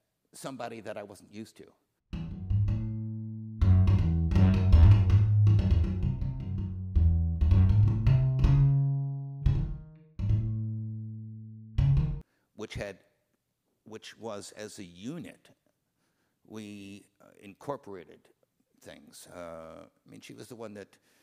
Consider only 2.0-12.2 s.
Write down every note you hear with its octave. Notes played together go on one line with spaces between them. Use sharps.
E2
F#2
G#2
A2
F#2
F#2
E2
E2
F#2
F#2
E2
G#2
F#2
G#2
E2
F#2
E2
F#2
C3
C3
F#2
F#2
E2
E2
F#2
G#2
C3
A2
C3
D#3
C#3
C#3
D#3
G#2
A2
C#3
D#3